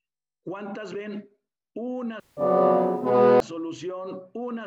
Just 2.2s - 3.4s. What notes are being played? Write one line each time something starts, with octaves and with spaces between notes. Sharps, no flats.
F2 C#3 F#3 B3 D5
B2 G#3 B3